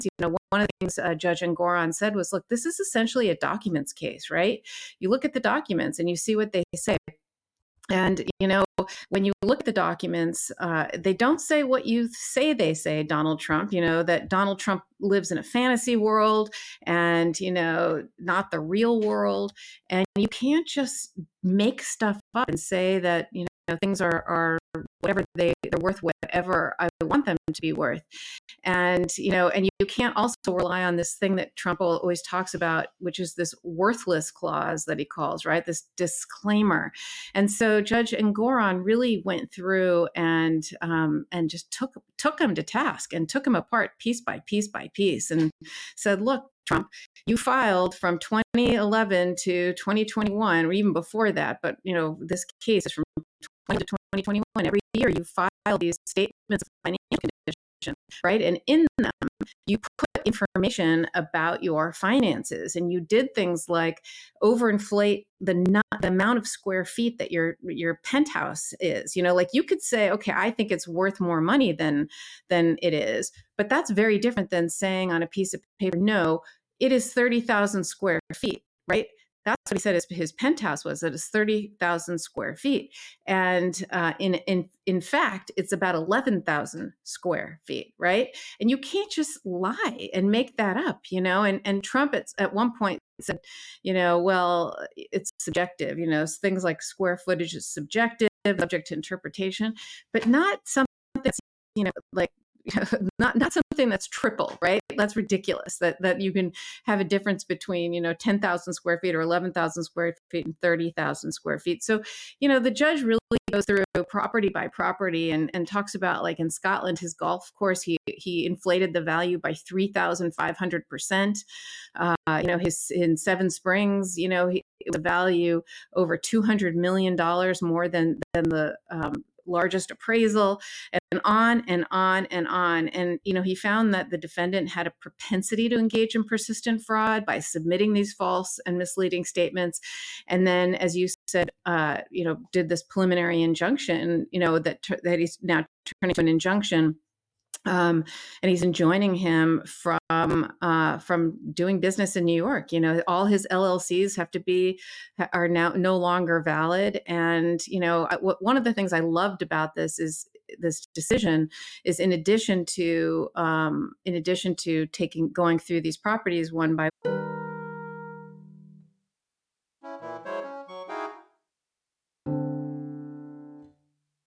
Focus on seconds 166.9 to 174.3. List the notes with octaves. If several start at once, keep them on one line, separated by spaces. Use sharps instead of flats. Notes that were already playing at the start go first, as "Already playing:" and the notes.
D#3 G3 A#4 B4
C#4 E4
A#2 E3 E4
F#3 G#3 E4 C5 C#5
C#4
F#3 C#6
D#4 E4 F#4 G#4 F5 G5
D3 C4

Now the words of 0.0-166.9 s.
You know, one of the things uh, Judge Engoron said was, look, this is essentially a documents case, right? You look at the documents and you see what they say. And, you know, when you look at the documents, uh, they don't say what you say they say, Donald Trump, you know, that Donald Trump lives in a fantasy world and, you know, not the real world. And you can't just make stuff up and say that, you know, things are, are whatever they, they're worth, whatever I want them to be worth. And, you know, and you can't also rely on this thing that Trump always talks about, which is this worthless clause that he calls, right? This disclaimer. And so Judge Engoron really went through and, um, and just took, took him to task and took him apart piece by piece by piece and said, look, Trump, you filed from 2011 to 2021 or even before that, but you know, this case is from 20 to 2021. Every year you file these statements of financial condition, right? And in them, you put information about your finances and you did things like overinflate the not, the amount of square feet that your your penthouse is you know like you could say okay i think it's worth more money than than it is but that's very different than saying on a piece of paper no it is 30,000 square feet right that's what he said his, his penthouse was. That is 30,000 square feet. And uh, in, in, in fact, it's about 11,000 square feet, right? And you can't just lie and make that up, you know? And, and Trump at, at one point said, you know, well, it's subjective, you know, things like square footage is subjective, subject to interpretation, but not something that's, you know, like not not something that's triple, right? That's ridiculous. That that you can have a difference between you know ten thousand square feet or eleven thousand square feet and thirty thousand square feet. So you know the judge really goes through property by property and and talks about like in Scotland his golf course he he inflated the value by three thousand five hundred percent. Uh, you know his in Seven Springs you know he, the value over two hundred million dollars more than than the um, largest appraisal and on and on and on. And you know he found that the defendant had a propensity to engage in persistent fraud by submitting these false and misleading statements. And then as you said uh, you know did this preliminary injunction you know that that he's now turning to an injunction um, and he's enjoining him from uh, from doing business in New York. You know, all his LLCs have to be are now no longer valid. And you know, one of the things I loved about this is this decision is in addition to um, in addition to taking going through these properties one by